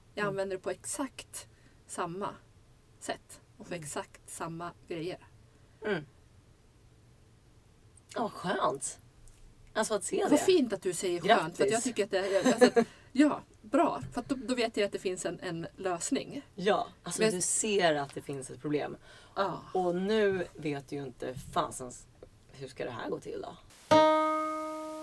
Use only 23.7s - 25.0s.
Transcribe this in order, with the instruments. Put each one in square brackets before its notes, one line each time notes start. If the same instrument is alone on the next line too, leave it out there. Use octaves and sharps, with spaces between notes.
[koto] D#4